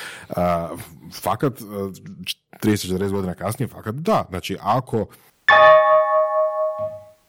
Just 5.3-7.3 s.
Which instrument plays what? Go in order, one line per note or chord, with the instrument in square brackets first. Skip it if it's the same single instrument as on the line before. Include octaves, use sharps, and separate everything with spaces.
[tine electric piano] D#5 G#5 C#6 A6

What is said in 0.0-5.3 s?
A, fakat, a, 30-40 godina kasnije, fakat da, znači ako